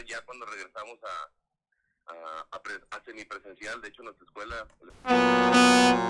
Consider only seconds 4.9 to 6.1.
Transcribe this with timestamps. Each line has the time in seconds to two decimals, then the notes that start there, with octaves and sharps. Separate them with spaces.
5.07 A#2 F#3 B3
5.51 B3